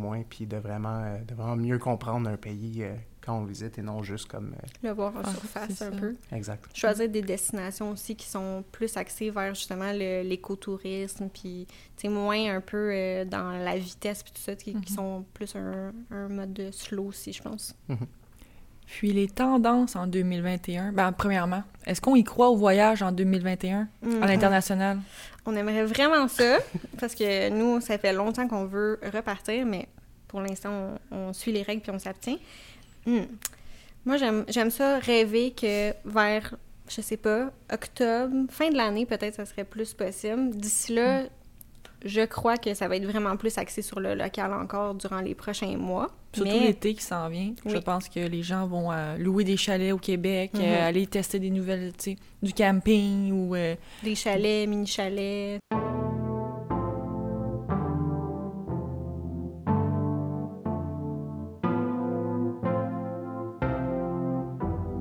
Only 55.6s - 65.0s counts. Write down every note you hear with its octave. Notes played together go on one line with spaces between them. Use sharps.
E2 B2 A3
B1 A2 F3 A3 C4
E2 D3 G3
E2 C3 F3
G2 D3 A3
F2 D3 A3
A2 F3 B3
A2 F3 C4 F4
C2 C3 F3 C4
G1 F2 E3 G3 B3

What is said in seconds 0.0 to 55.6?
moins, puis de vraiment, euh, de vraiment mieux comprendre un pays quand on le visite et non juste comme... euh, Le voir en Ah, surface un ça. peu. exact. Choisir des destinations aussi qui sont plus axées vers justement l'écotourisme, puis tu sais, moins un peu euh, dans la vitesse, puis tout ça, qui, qui Mhm. sont plus un, un mode de slow aussi, je pense. Puis les tendances en 2021, ben premièrement, est-ce qu'on y croit au voyage en 2021 Mm. à l'international? On aimerait vraiment ça, parce que nous, ça fait longtemps qu'on veut repartir, mais pour l'instant, on, on suit les règles puis on s'abstient. Hmm. Moi, j'aime ça rêver que vers, je sais pas, octobre, fin de l'année, peut-être, ça serait plus possible. D'ici là, je crois que ça va être vraiment plus axé sur le local encore durant les prochains mois. Surtout mais l'été qui s'en vient. Je pense que les gens vont euh, louer des chalets au Québec, euh, Mhm. aller tester des nouvelles, tu sais, du camping ou euh, des chalets, mini-chalets.